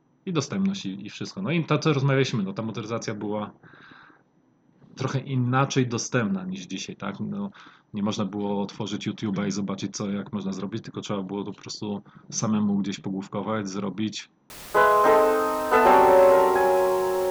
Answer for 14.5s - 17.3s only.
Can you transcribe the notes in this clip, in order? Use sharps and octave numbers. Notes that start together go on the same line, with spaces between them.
G#3 B4 E5
C4 D#4 A4
B3 A4 E5 A5
F#3 G3 C4 C#4
A#4
G#5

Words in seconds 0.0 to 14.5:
i dostępność i, i wszystko. No i to, co rozmawialiśmy, no ta motoryzacja była trochę inaczej dostępna niż dzisiaj, tak? No, nie można było otworzyć YouTube'a i zobaczyć, co jak można zrobić, tylko trzeba było to po prostu samemu gdzieś pogłówkować, zrobić,